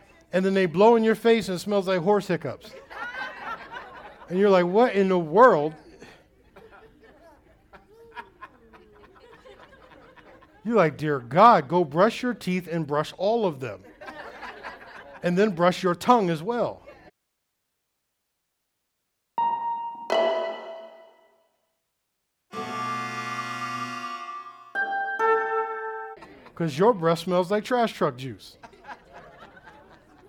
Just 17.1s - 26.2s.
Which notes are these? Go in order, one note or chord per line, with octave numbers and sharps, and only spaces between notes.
A#5
B4 E5 B5
B2 A3 C#4 F4 F#4 D6
G5
A4